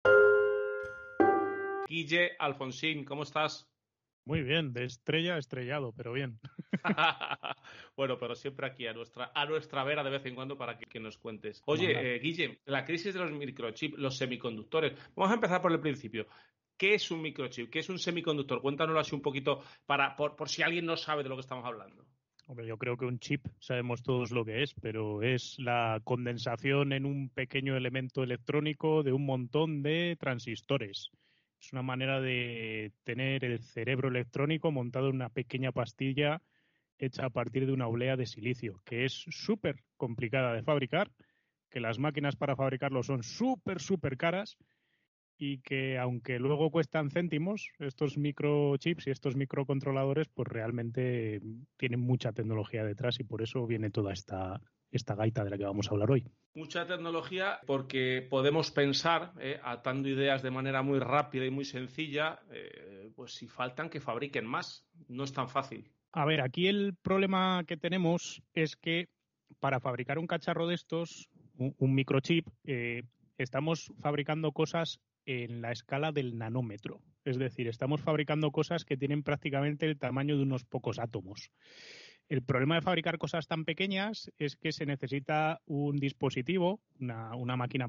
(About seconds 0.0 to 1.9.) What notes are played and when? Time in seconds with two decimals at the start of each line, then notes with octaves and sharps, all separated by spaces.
0.05 G#4 C5 F6
1.20 G4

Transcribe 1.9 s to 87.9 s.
Guille, Alfonsín, ¿cómo estás? Muy bien, de estrella a estrellado, pero bien. bueno, pero siempre aquí a nuestra, a nuestra vera de vez en cuando para que, que nos cuentes. Oye, eh, Guille, la crisis de los microchips, los semiconductores. Vamos a empezar por el principio. ¿Qué es un microchip? ¿Qué es un semiconductor? Cuéntanoslo así un poquito para, por, si alguien no sabe de lo que estamos hablando. Hombre, yo creo que un chip sabemos todos lo que es, pero es la condensación en un pequeño elemento electrónico de un montón de transistores. Es una manera de tener el cerebro electrónico montado en una pequeña pastilla hecha a partir de una oblea de silicio, que es súper complicada de fabricar, que las máquinas para fabricarlo son súper, súper caras y que aunque luego cuestan céntimos, estos microchips y estos microcontroladores, pues realmente tienen mucha tecnología detrás y por eso viene toda esta, esta gaita de la que vamos a hablar hoy. Mucha tecnología porque podemos pensar, eh, atando ideas de manera muy rápida y muy sencilla, eh, pues si faltan que fabriquen más. No es tan fácil. A ver, aquí el problema que tenemos es que para fabricar un cacharro de estos, un, un microchip, eh, estamos fabricando cosas en la escala del nanómetro. Es decir, estamos fabricando cosas que tienen prácticamente el tamaño de unos pocos átomos. El problema de fabricar cosas tan pequeñas es que se necesita un dispositivo, una, máquina